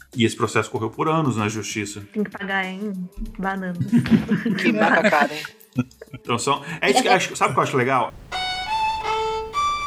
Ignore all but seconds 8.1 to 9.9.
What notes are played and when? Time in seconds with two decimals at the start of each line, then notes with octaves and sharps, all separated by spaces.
8.32 F#5
8.68 A5
9.03 A4
9.53 D6